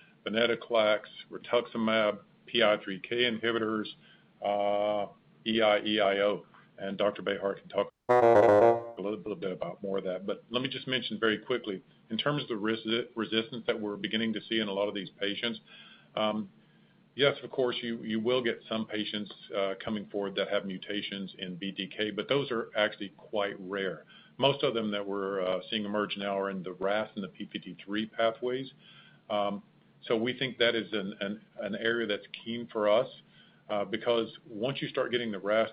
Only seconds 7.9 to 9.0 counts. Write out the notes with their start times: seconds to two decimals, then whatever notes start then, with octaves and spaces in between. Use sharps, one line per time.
8.09 B2
8.22 A#2
8.35 G#2
8.42 A#2
8.48 G#2
8.61 A#2